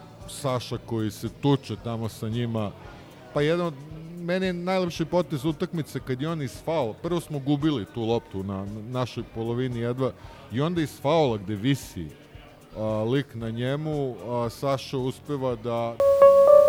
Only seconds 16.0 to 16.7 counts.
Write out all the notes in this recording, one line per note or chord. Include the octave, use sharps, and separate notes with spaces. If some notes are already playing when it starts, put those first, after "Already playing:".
Already playing: C#5
C#5
D5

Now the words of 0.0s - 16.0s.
Saša koji se tuče tamo sa njima, pa jedan od meni je najlepši potez utakmice kad je on iz faula, prvo smo gubili tu loptu na, na našoj polovini jedva i onda iz faula gde visi a, lik na njemu, a, Saša uspeva da,